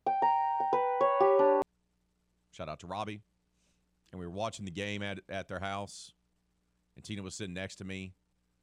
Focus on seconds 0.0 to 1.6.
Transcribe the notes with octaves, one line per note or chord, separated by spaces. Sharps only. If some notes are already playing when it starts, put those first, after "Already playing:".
G5
A#5
G5
B4
C#5
G4
D4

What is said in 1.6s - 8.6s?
Shout out to Robbie. And we were watching the game at, at their house, and Tina was sitting next to me.